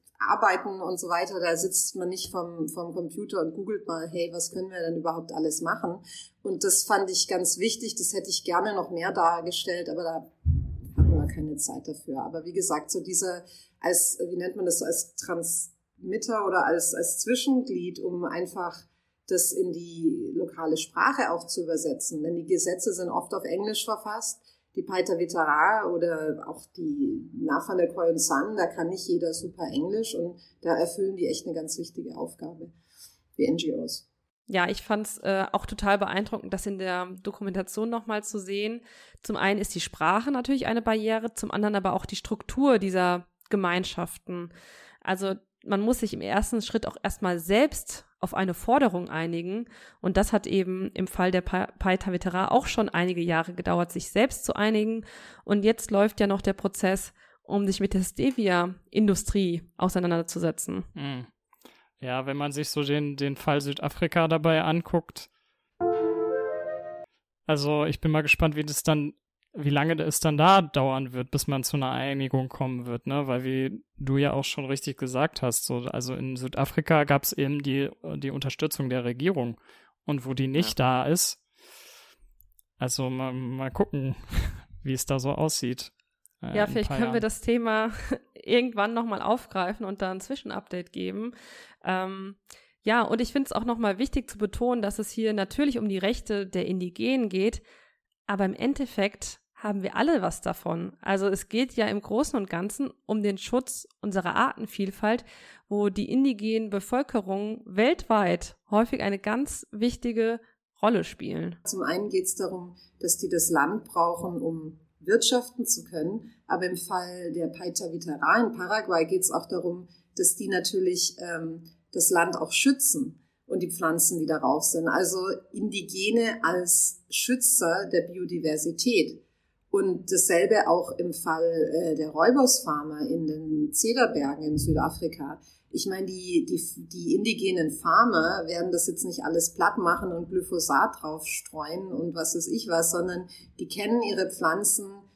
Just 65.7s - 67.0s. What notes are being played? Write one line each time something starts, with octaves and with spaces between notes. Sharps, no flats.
F4 A4
E4
A4
C5
D#5
D#5
D#5